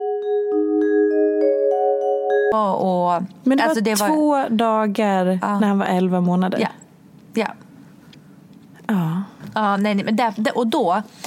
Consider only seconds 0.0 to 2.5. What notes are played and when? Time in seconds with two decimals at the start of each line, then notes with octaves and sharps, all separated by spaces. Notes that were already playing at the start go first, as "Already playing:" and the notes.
Already playing: G#4 F#5
0.22 G#4
0.52 D#4
0.82 G#4
1.11 D#5
1.41 C#5
1.71 F#5
2.01 F#5
2.30 G#4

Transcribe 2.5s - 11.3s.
Och, Men det alltså, var två dagar Ja. när han var 11 månader. Ja. ja. Ja. Ja, nej, nej, men där, och då,